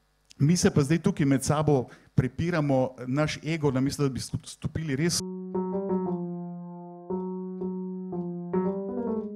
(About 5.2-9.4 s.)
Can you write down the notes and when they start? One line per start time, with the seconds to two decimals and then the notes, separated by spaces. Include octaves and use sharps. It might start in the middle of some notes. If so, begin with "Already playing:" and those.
Already playing: F#3
5.54 F#3
5.72 G3
5.89 F#3
6.06 F3
7.10 F#3
7.61 F#3
8.12 F3
8.53 F#3
8.65 G3
8.89 B3
8.97 A#3
9.07 A3
9.16 G#3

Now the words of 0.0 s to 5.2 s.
Mi se pa zdaj tukaj med sabo prepiramo, naš ego, namesto da bi stopili res